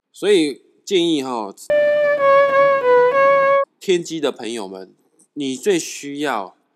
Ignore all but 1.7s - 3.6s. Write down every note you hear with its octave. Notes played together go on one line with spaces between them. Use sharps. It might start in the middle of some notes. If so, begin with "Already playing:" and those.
Already playing: D5
C#5
C#5
B4
C#5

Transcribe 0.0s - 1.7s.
所以建议哈，